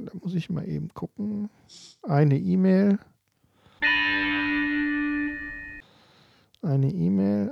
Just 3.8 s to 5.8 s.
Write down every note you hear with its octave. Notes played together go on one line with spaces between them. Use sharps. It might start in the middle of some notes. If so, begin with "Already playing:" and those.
D4 B5 A6 A#6 D#7